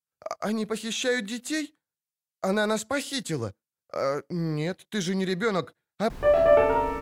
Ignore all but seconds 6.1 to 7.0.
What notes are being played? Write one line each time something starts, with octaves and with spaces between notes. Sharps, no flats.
D5
E5
D5
A4
A#4